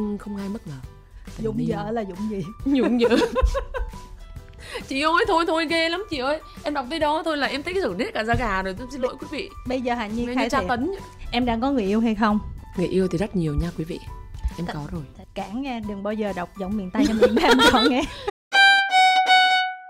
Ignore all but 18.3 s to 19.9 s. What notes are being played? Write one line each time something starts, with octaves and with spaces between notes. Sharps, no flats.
G5
F#5
F#5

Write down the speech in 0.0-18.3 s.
không ai bất ngờ. Dụng vợ là dụng gì? Dụng vợ chị ơi thôi thôi ghê lắm chị ơi. Em đọc tới đó thôi là em thấy cái rủ nết cả da gà rồi tôi xin lỗi quý vị. Bây giờ hạnh nhi khai tra tấn. em đang có người yêu hay không? Người yêu thì rất nhiều nha quý vị. Em có rồi. cản nghe đừng bao giờ đọc giọng miền tây hay miền nam cho nghe.